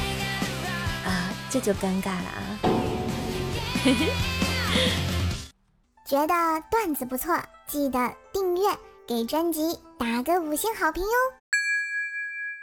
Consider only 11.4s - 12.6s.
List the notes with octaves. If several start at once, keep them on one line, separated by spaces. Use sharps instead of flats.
G#6 D7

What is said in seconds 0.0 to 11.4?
这就尴尬了啊。觉得段子不错，记得订阅，给专辑打个五星好评哟！